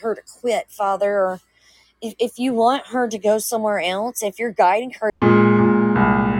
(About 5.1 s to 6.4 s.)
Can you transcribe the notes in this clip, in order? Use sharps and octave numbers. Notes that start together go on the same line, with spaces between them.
A#2 G#3
A#2
C2